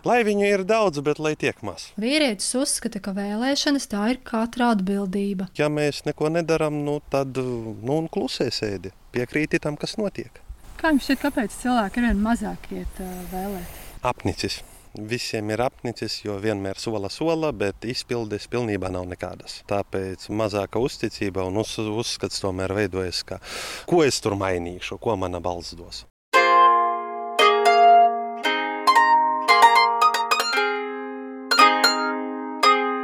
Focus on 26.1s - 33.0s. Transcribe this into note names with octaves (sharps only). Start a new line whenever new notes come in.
A#3 F4 G#4 C5
A#3 G#4 D#5
F5
C4 D#4 G#4
C6
A#5
A#3 G#4 C6
A#5
C6
D#6
A#5
D#6
F6
C4 G#4
F6
C4 D#4 G#4 D#6
F6
C4 G#4 D#6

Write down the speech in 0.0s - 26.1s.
Lai viņu ir daudz, bet lai tiek maz domās. Vīrietis uzskata, ka vēlēšanas tā ir katra atbildība. Ja mēs neko nedarām, nu, tad nu, klusē sēdi, piekrīti tam, kas notiek. Kā jums šķiet, kāpēc cilvēki ar vien mazāk iet uh, vēlēt? Apnicis visiem ir apnicis, jo vienmēr sola sola, bet izpildes pilnībā nav nekādas. Tāpēc mazāka uzticība un uz, uzskats tomēr veidojas, ka ko es tur mainīšu, ko mana balss dos.